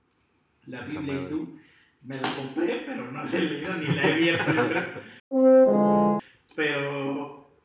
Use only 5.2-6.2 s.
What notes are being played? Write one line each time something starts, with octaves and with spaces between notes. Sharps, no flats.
C4
D3 E3 F3 G#3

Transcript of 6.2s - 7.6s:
Pero,